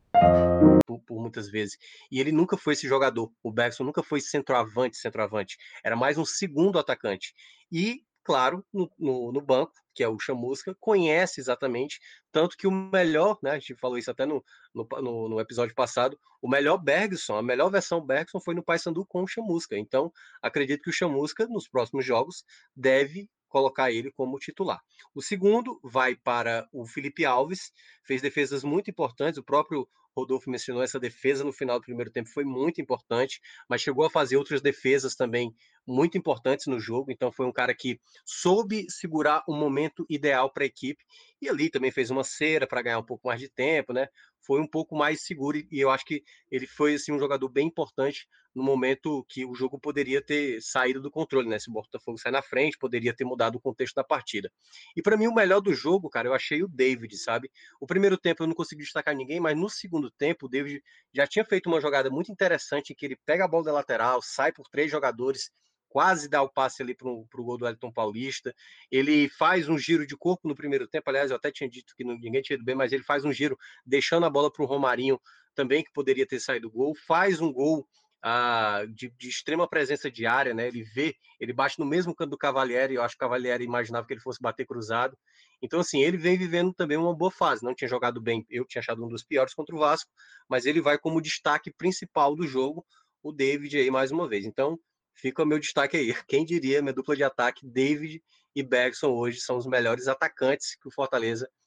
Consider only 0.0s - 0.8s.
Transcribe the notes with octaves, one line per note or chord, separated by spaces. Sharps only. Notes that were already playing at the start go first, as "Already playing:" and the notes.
F5
F2 D#5
D#3 F#3 C4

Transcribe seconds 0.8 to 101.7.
por, por, muitas vezes. E ele nunca foi esse jogador. O Bergson nunca foi centroavante, centroavante. Era mais um segundo atacante. E claro, no, no, no, banco, que é o Chamusca, conhece exatamente, tanto que o melhor, né, a gente falou isso até no, no, no episódio passado, o melhor Bergson, a melhor versão Bergson foi no Paysandu com o Chamusca, então acredito que o Chamusca, nos próximos jogos, deve colocar ele como titular. O segundo vai para o Felipe Alves, fez defesas muito importantes, o próprio Rodolfo mencionou essa defesa no final do primeiro tempo, foi muito importante, mas chegou a fazer outras defesas também muito importantes no jogo, então foi um cara que soube segurar o momento ideal para a equipe, e ali também fez uma cera para ganhar um pouco mais de tempo, né? Foi um pouco mais seguro e eu acho que ele foi assim um jogador bem importante no momento que o jogo poderia ter saído do controle, né? Se o Botafogo sair na frente, poderia ter mudado o contexto da partida. E para mim o melhor do jogo, cara, eu achei o David, sabe? O primeiro tempo eu não consegui destacar ninguém, mas no segundo tempo o David já tinha feito uma jogada muito interessante em que ele pega a bola da lateral, sai por três jogadores quase dá o passe ali para o gol do Elton Paulista. Ele faz um giro de corpo no primeiro tempo, aliás, eu até tinha dito que ninguém tinha ido bem, mas ele faz um giro deixando a bola para o Romarinho também, que poderia ter saído gol, faz um gol ah, de, de, extrema presença de área, né? Ele vê, ele bate no mesmo canto do Cavalieri, eu acho que o Cavalieri imaginava que ele fosse bater cruzado. Então, assim, ele vem vivendo também uma boa fase. Não tinha jogado bem, eu tinha achado um dos piores contra o Vasco, mas ele vai como destaque principal do jogo, o David aí mais uma vez. Então, fica o meu destaque aí. Quem diria, minha dupla de ataque, David e Bergson hoje são os melhores atacantes que o Fortaleza